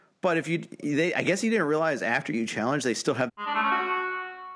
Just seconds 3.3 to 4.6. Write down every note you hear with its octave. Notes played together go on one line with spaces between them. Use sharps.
G#3
D4
A3
C#4
F#4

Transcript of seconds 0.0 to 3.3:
But if you, they, I guess you didn't realize after you challenge, they still have